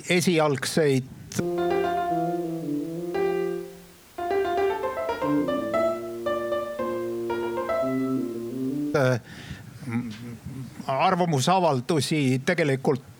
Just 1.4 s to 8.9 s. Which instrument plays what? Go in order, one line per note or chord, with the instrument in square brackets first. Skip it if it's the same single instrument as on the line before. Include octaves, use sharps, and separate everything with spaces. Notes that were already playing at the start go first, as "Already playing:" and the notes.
Already playing: [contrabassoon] F3
[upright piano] F4
G4
F4
F4
[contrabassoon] E3
F3
E3
D3
E3
F3
[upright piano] G4
F4
G4
F4
G4
A4
C5
E5
A#4
[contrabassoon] D3 [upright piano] C5
[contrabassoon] F2
[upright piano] D5
[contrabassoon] A2
[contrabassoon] A#2 [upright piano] E5
[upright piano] D5
D5
[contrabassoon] A#2 [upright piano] C5
[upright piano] A#4
A#4
C5
E5
[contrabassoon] C3
C3
A#2
A#2
C3
D3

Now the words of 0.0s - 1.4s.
esialgseid